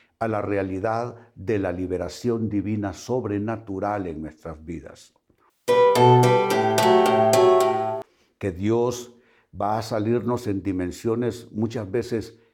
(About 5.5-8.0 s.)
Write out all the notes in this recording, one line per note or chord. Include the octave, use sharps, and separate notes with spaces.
G3 B4
B2 A4
G3 B4
A2 G4
F#3 A3 G4
A2
F#3 A3
A2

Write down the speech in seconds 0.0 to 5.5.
a la realidad de la liberación divina sobrenatural en nuestras vidas.